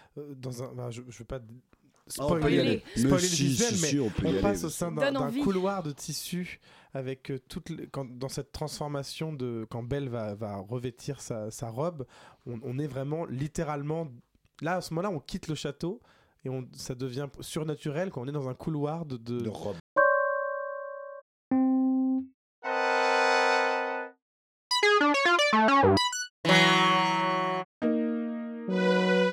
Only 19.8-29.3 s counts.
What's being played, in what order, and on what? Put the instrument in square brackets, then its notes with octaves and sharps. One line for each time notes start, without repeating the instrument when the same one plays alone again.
[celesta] C#5 D5 C6 C#6 G6
[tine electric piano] C4
[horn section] C4 A#4 B4 D#5 F#5 A5
[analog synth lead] B5
G#4
D4
C#5
F4
D5
A3
C#4
G2
B5
F#6
[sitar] E3 F#3
[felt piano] A#3 D#4
[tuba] F#3 [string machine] B4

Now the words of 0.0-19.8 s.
euh, dans un. ben, je, je veux pas Oh, y spoiler, le visuel, si, mais si, on peut y aller, passe au sein d'un couloir de tissu avec euh, toute quand, dans cette transformation de quand Belle va, va revêtir sa, sa robe, on, on est vraiment littéralement là à ce moment-là on quitte le château et on, ça devient surnaturel quand on est dans un couloir de, de, de robe